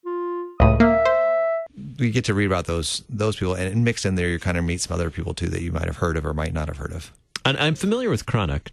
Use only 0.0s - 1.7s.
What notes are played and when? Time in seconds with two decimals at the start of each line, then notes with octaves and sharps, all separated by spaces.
0.05 F4
0.60 C#2 A2 D#6
0.80 A#3 E5
1.06 C5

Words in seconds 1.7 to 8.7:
we get to read about those those people, and mixed in there, you kind of meet some other people too that you might have heard of or might not have heard of. And I'm familiar with Cranach.